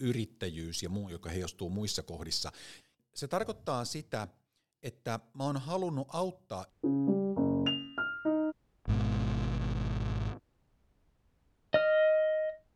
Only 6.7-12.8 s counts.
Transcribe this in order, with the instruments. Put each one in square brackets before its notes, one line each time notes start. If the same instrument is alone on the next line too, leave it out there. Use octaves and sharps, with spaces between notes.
[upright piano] C#3
G3
F#1
F7
F6
D#4
[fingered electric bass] G#1 G#2 B2
[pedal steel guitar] D#5 F6